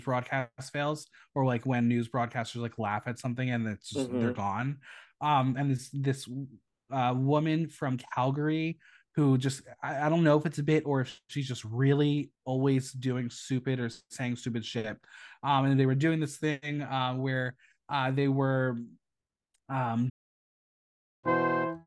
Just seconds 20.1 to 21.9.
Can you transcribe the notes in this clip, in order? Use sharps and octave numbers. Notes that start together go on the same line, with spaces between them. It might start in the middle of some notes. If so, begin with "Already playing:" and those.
B2 E3 E4 C5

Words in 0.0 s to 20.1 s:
broadcast fails, or like when news broadcasters like laugh at something and it's just, mm-hmm. they're gone. Um, and this this uh, woman from Calgary who just I, I, don't know if it's a bit or if she's just really always doing stupid or saying stupid shit. Um, and they were doing this thing uh, where uh, they were um,